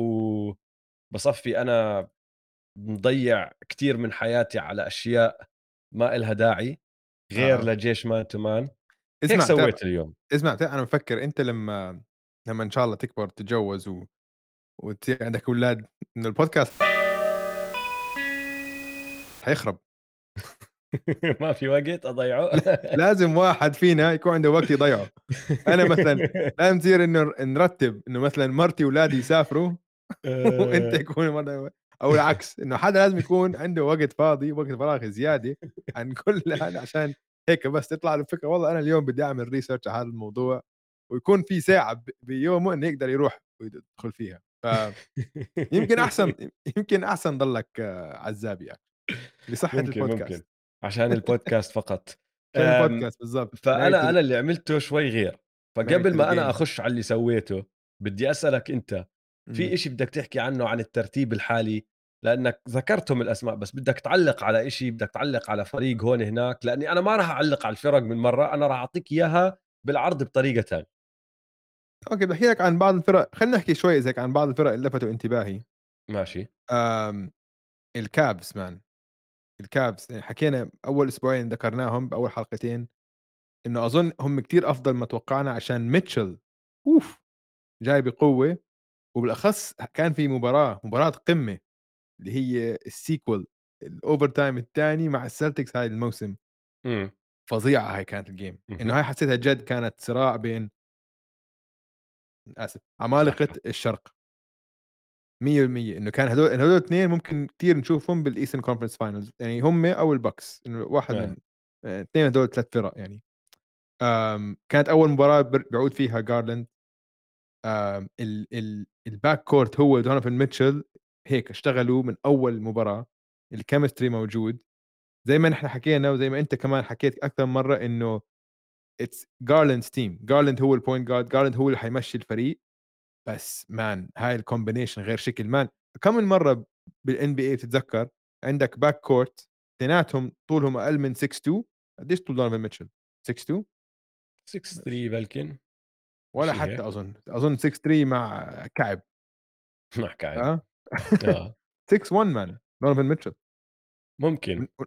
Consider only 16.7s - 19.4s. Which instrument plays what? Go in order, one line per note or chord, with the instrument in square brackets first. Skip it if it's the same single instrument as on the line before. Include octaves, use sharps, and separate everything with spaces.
[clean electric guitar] F#3 A3 G4 [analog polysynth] D5 D#5
[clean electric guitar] B4 [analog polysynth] D#7
[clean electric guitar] C#4